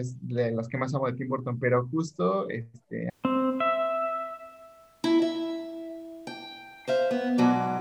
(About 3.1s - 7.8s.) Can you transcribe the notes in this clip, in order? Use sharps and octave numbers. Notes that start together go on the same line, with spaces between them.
C4
E5
E4
E5
G5
C5 E5 F5
B3
G#2 B2 F#3 D5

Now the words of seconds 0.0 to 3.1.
es de las que más amo de Tim Burton, pero justo este,